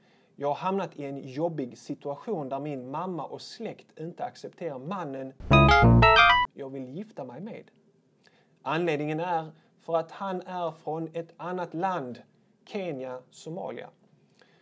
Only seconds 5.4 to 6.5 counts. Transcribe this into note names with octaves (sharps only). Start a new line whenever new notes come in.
C#2 E4 D#6
G#4 F5
A#1 A#2
A4 E5 A#5 E6
F5 D6 D#6 G6
B5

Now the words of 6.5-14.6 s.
jag vill gifta mig med. Anledningen är för att han är från ett annat land, Kenya, Somalia.